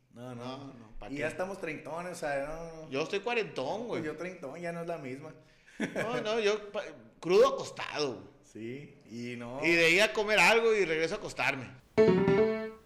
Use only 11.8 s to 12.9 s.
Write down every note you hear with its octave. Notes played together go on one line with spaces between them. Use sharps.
A3
F#3
G3
G3
A3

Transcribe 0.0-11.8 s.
No, No, no. no, ¿pa' y qué? ya estamos treintones, o sea, no, no. Yo estoy cuarentón, güey. Pues yo treintón ya no es la misma. No, no, yo crudo acostado. Sí, y no. Y de ir a comer algo y regreso a acostarme.